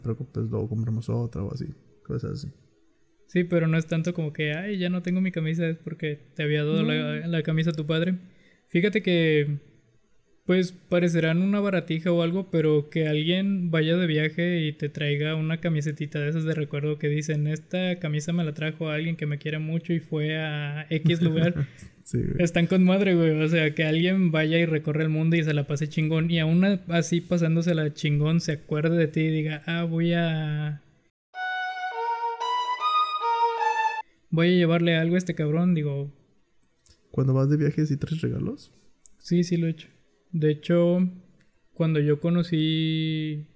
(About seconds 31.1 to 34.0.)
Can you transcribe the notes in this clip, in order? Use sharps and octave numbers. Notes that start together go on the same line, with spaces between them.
F#5
A#4
B5
D#6
A#4
A5